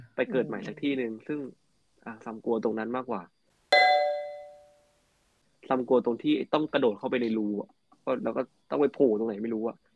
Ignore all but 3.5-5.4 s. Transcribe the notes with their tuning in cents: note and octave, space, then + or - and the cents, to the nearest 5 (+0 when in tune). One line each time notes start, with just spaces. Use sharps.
D5 +0 F#5 +0